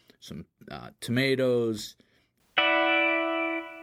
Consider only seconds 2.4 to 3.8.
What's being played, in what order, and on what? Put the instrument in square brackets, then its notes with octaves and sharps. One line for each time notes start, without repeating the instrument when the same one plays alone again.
[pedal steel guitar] E4 D5 E5 F#5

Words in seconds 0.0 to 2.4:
some uh, tomatoes